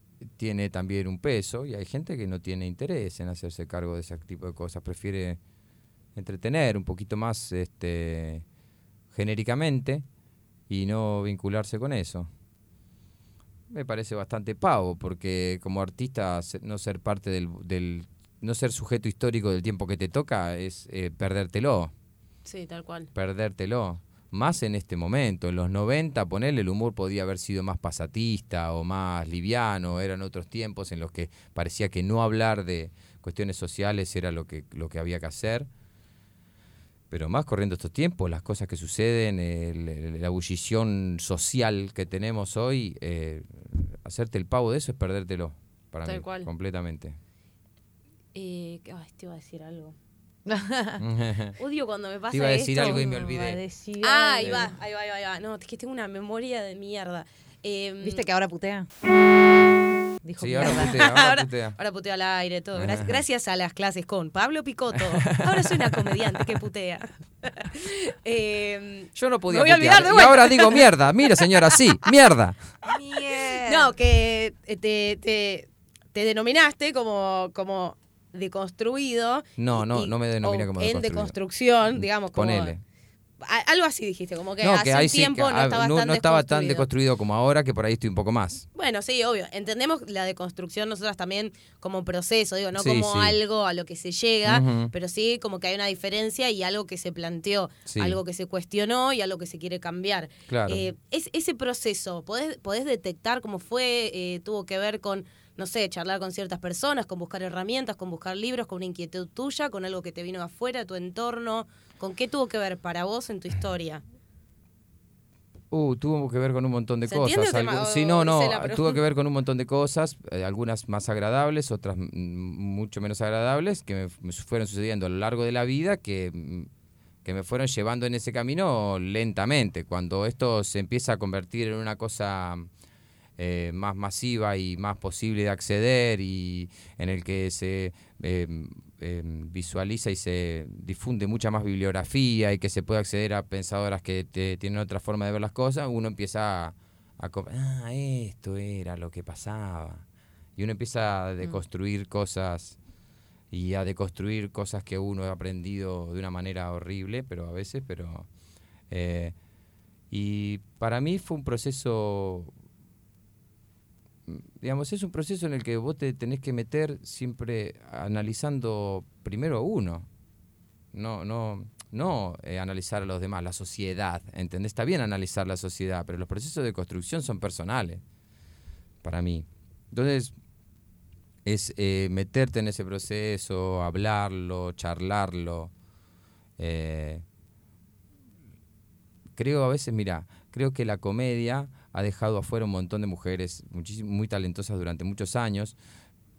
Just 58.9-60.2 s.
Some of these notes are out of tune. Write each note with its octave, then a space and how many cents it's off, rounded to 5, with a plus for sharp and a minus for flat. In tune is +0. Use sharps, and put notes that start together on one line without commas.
G#3 +0 F#4 -10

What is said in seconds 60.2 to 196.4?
Dijo sí, ahora putea, ahora, putea. ahora putea al aire, todo. Gracias, a las clases con Pablo Picotto. Ahora soy una comediante que putea. Em, Yo no podía voy putear. y ahora digo mierda. Mira, señora, sí, mierda. Mierda. No, que te, te, te denominaste como, como deconstruido. No, no, no me denomina como En deconstrucción, digamos. Como, Ponele. Algo así dijiste, como que hace un tiempo no, estaba, no, tan no estaba tan deconstruido como ahora, que por ahí estoy un poco más. Bueno, sí, obvio. Entendemos la deconstrucción nosotras también como proceso, digo, no como algo a lo que se llega, pero sí como que hay una diferencia y algo que se planteó, algo que se cuestionó y algo que se quiere cambiar. Claro. Eh, es, ese proceso, ¿podés, ¿podés detectar cómo fue? Eh, ¿Tuvo que ver con no sé, charlar con ciertas personas, con buscar herramientas, con buscar libros, con una inquietud tuya, con algo que te vino afuera, de tu entorno? ¿Con qué tuvo que ver para vos en tu historia? Uh, tuvo que ver con un montón de cosas. sí, no, no, tuvo que ver con un montón de cosas, eh, algunas más agradables, otras mucho menos agradables, que me, fueron sucediendo a lo largo de la vida, que, que me fueron llevando en ese camino lentamente. Cuando esto se empieza a convertir en una cosa eh, más masiva y más posible de acceder y en el que se em, em, visualiza y se difunde mucha más bibliografía y que se puede acceder a pensadoras que tienen otra forma de ver las cosas, uno empieza a, a ah, esto era lo que pasaba. Y uno empieza a mm. deconstruir cosas y a deconstruir cosas que uno ha aprendido de una manera horrible, pero a veces, pero... Eh, y para mí fue un proceso digamos, es un proceso en el que vos te tenés que meter siempre analizando primero a uno. No, no, no eh, analizar a los demás, la sociedad, ¿entendés? Está bien analizar la sociedad, pero los procesos de construcción son personales, para mí. Entonces, es eh, meterte en ese proceso, hablarlo, charlarlo. Eh, creo a veces, mira, creo que la comedia ha dejado afuera un montón de mujeres muy talentosas durante muchos años,